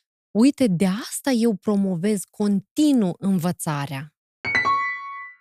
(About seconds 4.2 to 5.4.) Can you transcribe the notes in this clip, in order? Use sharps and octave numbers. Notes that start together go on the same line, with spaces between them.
C#7
B6
C#6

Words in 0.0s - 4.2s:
uite, de asta eu promovez continuu învățarea.